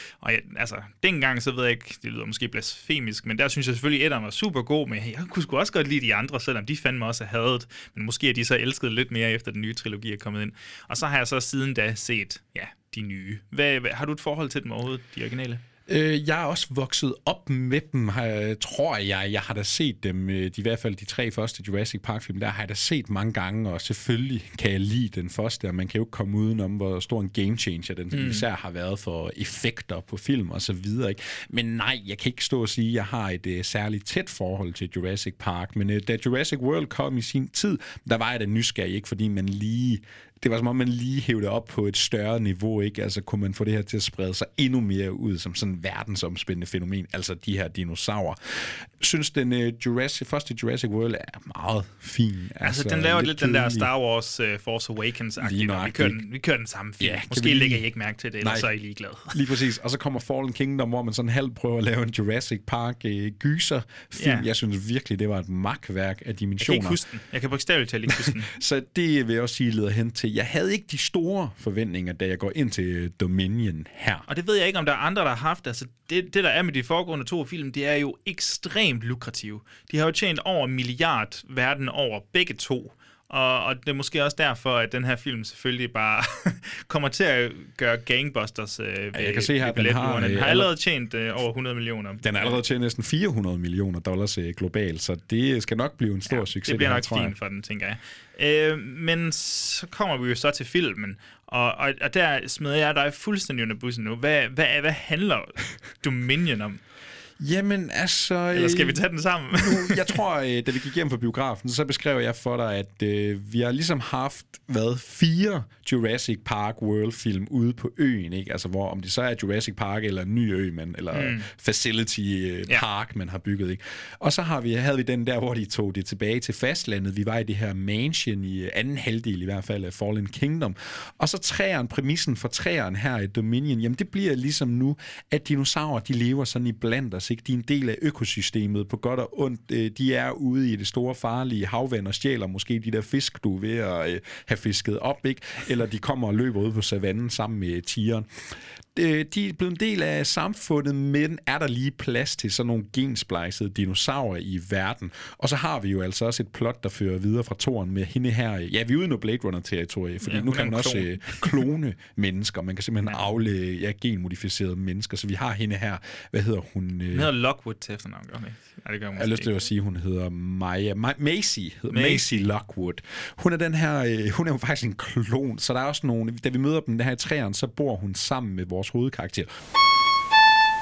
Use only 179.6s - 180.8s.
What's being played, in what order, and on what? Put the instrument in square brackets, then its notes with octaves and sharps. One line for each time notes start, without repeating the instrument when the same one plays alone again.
[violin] C#6
A5